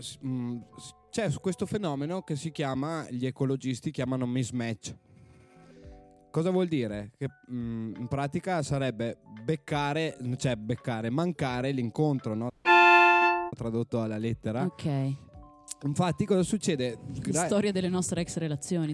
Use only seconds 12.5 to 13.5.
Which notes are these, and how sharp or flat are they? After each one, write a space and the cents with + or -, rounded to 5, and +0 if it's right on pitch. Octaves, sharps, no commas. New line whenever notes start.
F4 +0 A5 +0